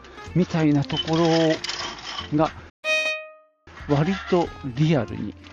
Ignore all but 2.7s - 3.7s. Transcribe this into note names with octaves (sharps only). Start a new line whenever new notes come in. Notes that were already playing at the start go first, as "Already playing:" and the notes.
D#5